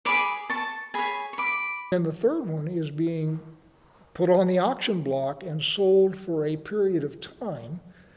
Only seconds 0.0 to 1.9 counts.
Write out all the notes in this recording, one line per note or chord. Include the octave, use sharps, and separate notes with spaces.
G#4 C#5 B5 D6
A5 C#6
G#4 C#5 G#5 B5
C#6
B5 D6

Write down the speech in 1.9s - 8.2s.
then the third one is being put on the auction block and sold for a period of time.